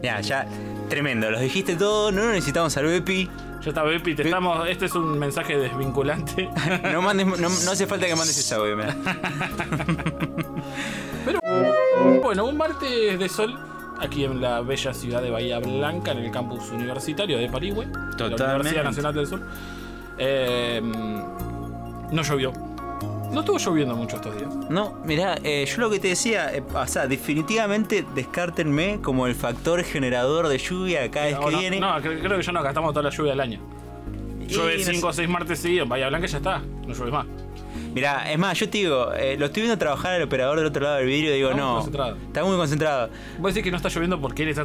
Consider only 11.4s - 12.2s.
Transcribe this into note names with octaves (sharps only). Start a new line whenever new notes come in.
C3 F#3 E5
D#5
C5
C3 F#3 B4
C5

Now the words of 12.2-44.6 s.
bueno, un martes de sol aquí en la bella ciudad de Bahía Blanca, en el campus universitario de Parigüe, la. Universidad Nacional del Sur. Eh, no llovió. No estuvo lloviendo mucho estos días. No, mirá, eh, yo lo que te decía, eh, o sea, definitivamente descártenme como el factor generador de lluvia cada vez No, que no, viene. no, cre- creo que ya nos gastamos toda la lluvia del año. Llueve no 5 o sé. 6 martes seguidos, en Bahía Blanca ya está, no llueve más. Mirá, es más, yo te digo, eh, lo estoy viendo trabajar al operador del otro lado del vidrio y digo, Está no, concentrado. está muy concentrado. ¿Vos decís que no está lloviendo porque él está